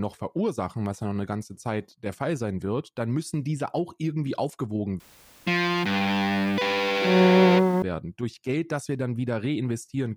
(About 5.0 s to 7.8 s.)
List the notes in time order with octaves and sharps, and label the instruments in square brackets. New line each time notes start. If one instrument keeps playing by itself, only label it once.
[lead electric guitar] F3
G2
G4 B4
[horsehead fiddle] F#3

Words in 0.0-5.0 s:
noch verursachen, was ja noch eine ganze Zeit der Fall sein wird, dann müssen diese auch irgendwie aufgewogen